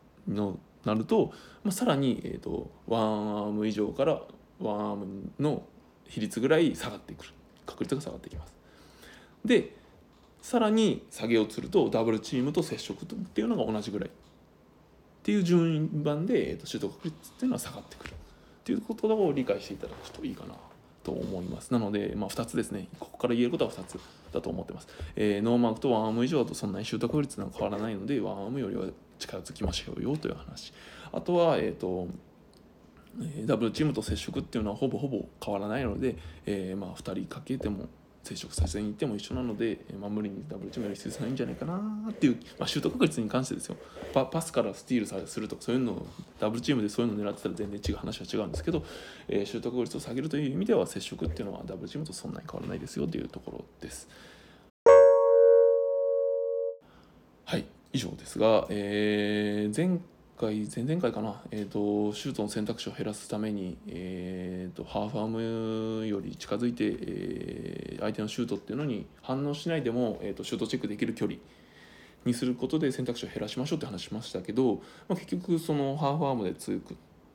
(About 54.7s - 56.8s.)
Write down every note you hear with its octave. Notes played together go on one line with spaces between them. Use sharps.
A#4 C#5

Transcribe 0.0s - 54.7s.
のなると、まあ、さらに、えー、とワンアーム以上からワンアームの比率ぐらい下がってくる。確率が下がってきます。でさらに下げようとするとダブルチームと接触っていうのが同じぐらいっていう順番で、えー、とシュート確率っていうのは下がってくるっていうことを理解していただくといいかな。と思います。なので、まあ、2つですね。ここから言えることは2つ だと思ってます、えーノーマークとワンアーム以上だとそんなに習得率なんか変わらないのでワンアームよりは近づきましょうよという話。あとは、えーと えダブルチームと接触っていうのはほぼほぼ変わらないので、えーまあ、2人かけても 接触させに行っても一緒なので、まあ、無理にダブルチームやる必要ないんじゃないかなっていう、まあ、シュート確率に関してですよパパスからスティールさするとかそういうのをダブルチームでそういうのを狙ってたら全然違う話は違うんですけど、えーシュート確率を下げるという意味では接触っていうのはダブルチームとそんなに変わらないですよというところです。